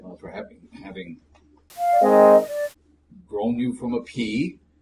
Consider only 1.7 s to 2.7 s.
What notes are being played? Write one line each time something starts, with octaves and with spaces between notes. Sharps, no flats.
F5
D5
D#3 G#3 C4 D#4 D#5
D#5
D5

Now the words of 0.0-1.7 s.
uh, for having having